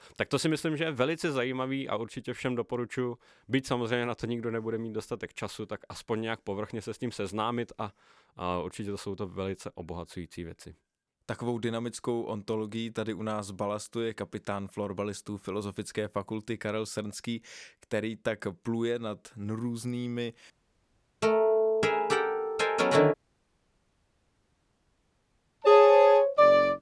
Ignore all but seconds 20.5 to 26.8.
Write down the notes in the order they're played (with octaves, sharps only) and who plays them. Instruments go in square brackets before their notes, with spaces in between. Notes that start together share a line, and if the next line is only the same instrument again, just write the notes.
[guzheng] A3 A#4
G#4 A#4 B4 E5
G4 A4 A#4 F#5 G5
A4 A#4 C5 D#5 G5 G#5
F#3 B3 C#4 A4 A#4 D#5
D3 D#3 E4 F#4 A#4 B4
[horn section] G#4 A5 [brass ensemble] C5 C#5
[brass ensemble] F#1 [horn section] D5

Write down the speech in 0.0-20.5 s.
Tak to si myslím, že je velice zajímavý a určitě všem doporučuji, byť samozřejmě na to nikdo nebude mít dostatek času, tak aspoň nějak povrchně se s tím seznámit a, a určitě to jsou to velice obohacující věci. Takovou dynamickou ontologií tady u nás balastuje kapitán florbalistů Filozofické fakulty Karel Srnský, který tak pluje nad různými